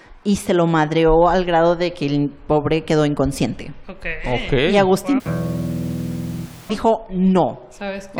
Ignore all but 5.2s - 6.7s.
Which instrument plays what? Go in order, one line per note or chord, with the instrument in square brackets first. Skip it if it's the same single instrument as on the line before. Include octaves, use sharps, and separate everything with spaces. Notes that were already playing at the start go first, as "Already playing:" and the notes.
[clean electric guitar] B1 E2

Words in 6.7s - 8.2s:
dijo no. ¿Sabes qué?